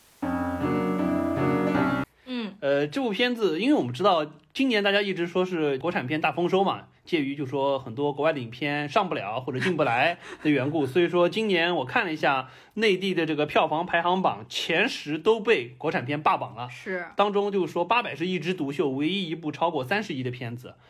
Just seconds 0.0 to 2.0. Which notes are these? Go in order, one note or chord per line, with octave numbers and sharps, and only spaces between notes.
F2 C#4
C#3 F#3 A#3 D4
F2 D4 E4
C#3 F#3 A#3 D4
D4
C2 C#4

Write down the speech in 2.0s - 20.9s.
嗯，呃，这部片子，因为我们知道今年大家一直说是国产片大丰收嘛。介于就说很多国外的影片上不了或者进不来的缘故，所以说今年我看了一下内地的这个票房排行榜，前十都被国产片霸榜了。是，当中就是说八佰是一枝独秀，唯一一部超过三十亿的片子，